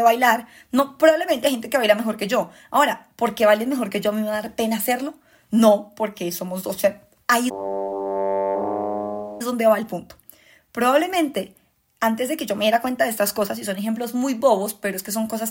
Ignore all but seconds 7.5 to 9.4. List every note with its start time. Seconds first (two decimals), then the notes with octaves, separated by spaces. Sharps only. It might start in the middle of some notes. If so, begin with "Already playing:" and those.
Already playing: G2
7.90 G2
8.55 G#2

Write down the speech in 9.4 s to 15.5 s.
es donde va el punto. Probablemente antes de que yo me diera cuenta de estas cosas, y son ejemplos muy bobos, pero es que son cosas